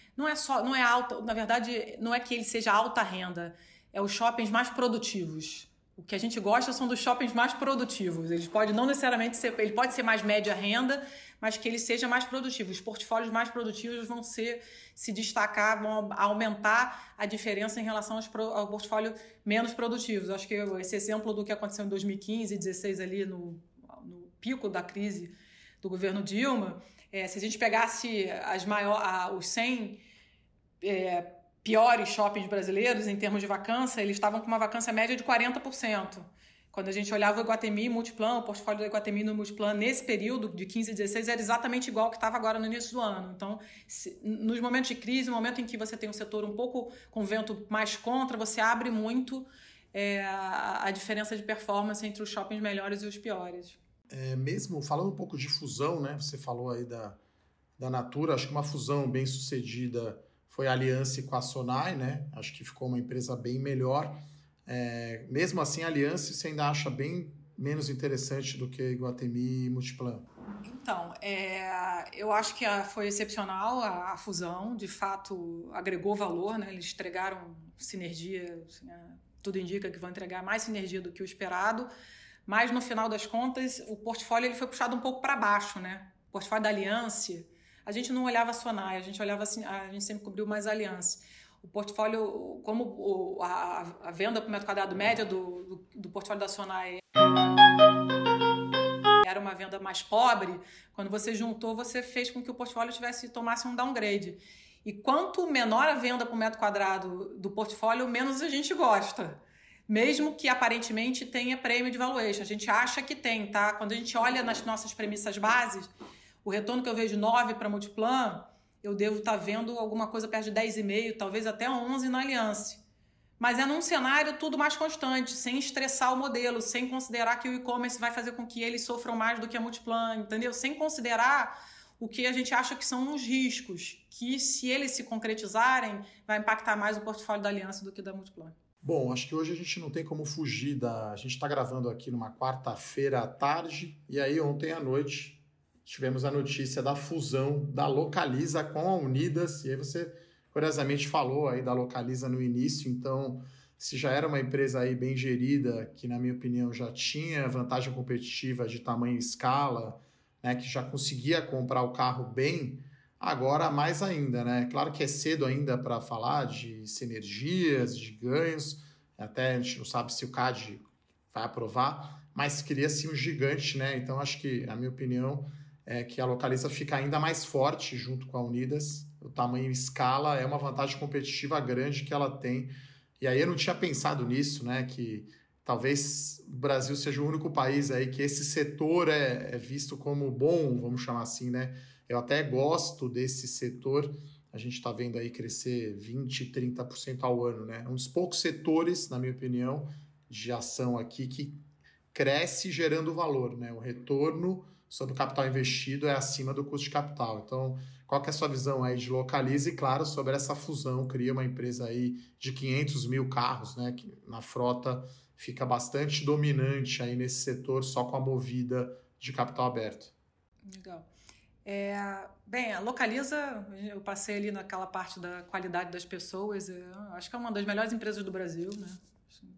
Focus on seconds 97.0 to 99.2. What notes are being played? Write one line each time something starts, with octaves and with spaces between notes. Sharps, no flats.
C3 F#3 D#5
F#5
G#5
D#5
C5
A#4
A#4
C5
G#4